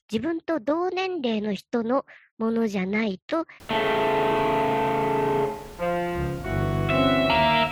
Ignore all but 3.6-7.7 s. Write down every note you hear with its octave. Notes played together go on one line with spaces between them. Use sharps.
C#3 A3
F3
C#2
G1 E3 F#4
C4 C#4 E5
D#2 A#3